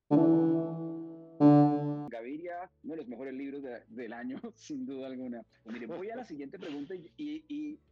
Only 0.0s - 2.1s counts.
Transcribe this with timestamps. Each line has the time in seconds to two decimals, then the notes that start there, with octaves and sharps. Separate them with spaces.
0.11 D3
0.16 E3
1.40 D3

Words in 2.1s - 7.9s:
Gaviria, uno de los mejores libros del año, sin duda alguna. Pues voy a la siguiente pregunta y, y